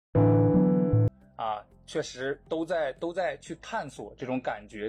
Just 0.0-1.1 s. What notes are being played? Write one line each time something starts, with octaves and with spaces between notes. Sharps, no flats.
A2 D3 E3
F#3 B3 D4
A2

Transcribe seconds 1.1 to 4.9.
啊，确实都在都在去探索这种感觉。